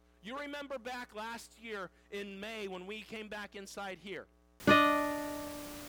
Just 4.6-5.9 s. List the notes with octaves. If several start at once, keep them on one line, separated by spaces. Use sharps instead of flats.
D4 D5 D#5